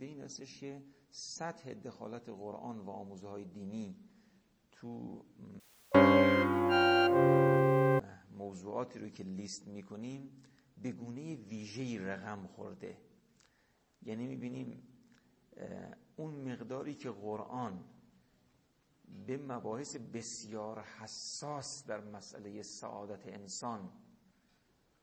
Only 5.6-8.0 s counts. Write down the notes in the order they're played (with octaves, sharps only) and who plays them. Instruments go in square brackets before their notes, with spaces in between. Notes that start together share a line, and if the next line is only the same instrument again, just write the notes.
[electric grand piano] G2 C#4 [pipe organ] C5 C6 [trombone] C#5
[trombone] F4
[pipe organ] G5 F6
C#3 G4 C5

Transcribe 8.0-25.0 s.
موضوعاتی رو که لیست می‌کنیم به گونه ویژه‌ای رقم خورده. یعنی می‌بینیم اون مقداری که قرآن به مباحث بسیار حساس در مسئله سعادت انسان